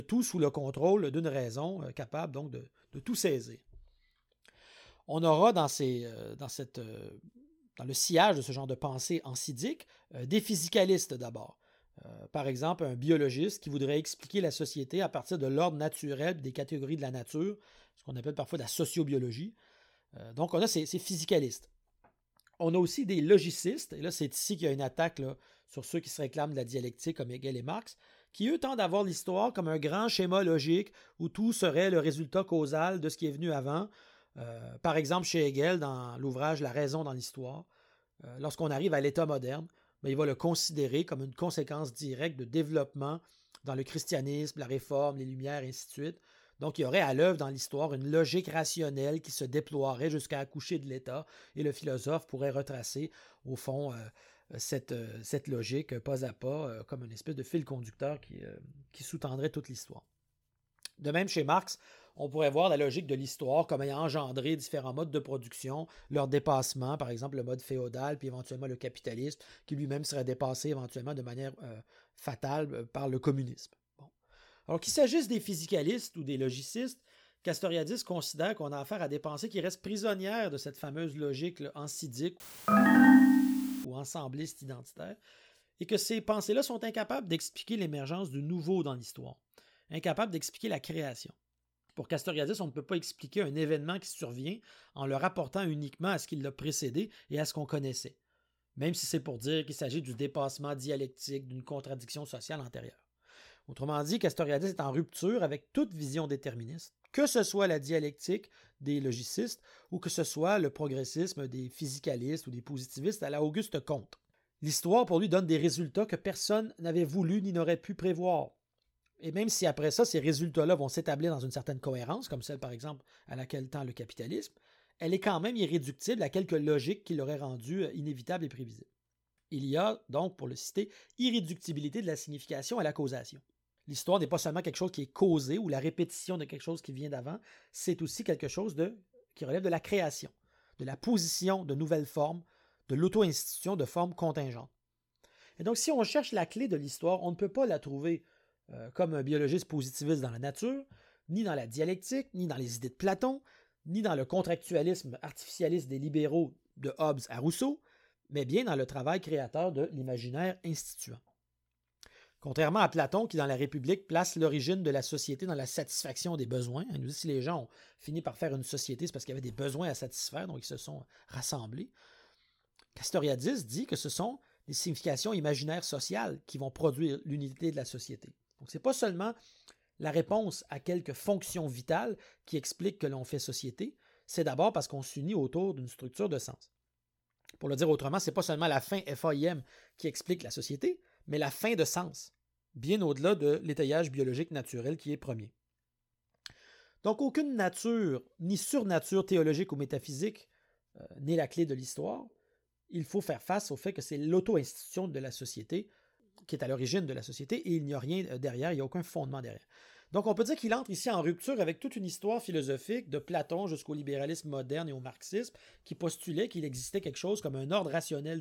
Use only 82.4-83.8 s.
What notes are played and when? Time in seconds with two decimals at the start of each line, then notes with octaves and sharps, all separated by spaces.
82.68 G#3
82.77 B3
82.86 D4
82.95 C4
83.04 D4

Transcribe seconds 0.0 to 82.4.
tout sous le contrôle d'une raison euh, capable donc de, tout saisir. On aura dans, ces, euh, dans, cette, dans, le sillage de ce genre de pensée ancidique des physicalistes d'abord. par exemple, un biologiste qui voudrait expliquer la société à partir de l'ordre naturel des catégories de la nature, ce qu'on appelle parfois la sociobiologie. Euh, donc, on a ces, physicalistes. On a aussi des logicistes, et là, c'est ici qu'il y a une attaque sur ceux qui se réclament de la dialectique comme Hegel et Marx, qui eux tendent à voir l'histoire comme un grand schéma logique où tout serait le résultat causal de ce qui est venu avant. Euh, par exemple, chez Hegel, dans l'ouvrage La raison dans l'histoire, euh, lorsqu'on arrive à l'état moderne, ben, il va le considérer comme une conséquence directe de développement dans le christianisme, la réforme, les Lumières, et ainsi de suite, donc, il y aurait à l'œuvre dans l'histoire une logique rationnelle qui se déploierait jusqu'à accoucher de l'État, et le philosophe pourrait retracer, au fond, euh, cette, logique pas à pas, comme une espèce de fil conducteur qui, qui sous-tendrait toute l'histoire. De même, chez Marx, on pourrait voir la logique de l'histoire comme ayant engendré différents modes de production, leur dépassement, par exemple le mode féodal, puis éventuellement le capitalisme, qui lui-même serait dépassé éventuellement de manière fatale par le communisme. Alors qu'il s'agisse des physicalistes ou des logicistes, Castoriadis considère qu'on a affaire à des pensées qui restent prisonnières de cette fameuse logique ancidique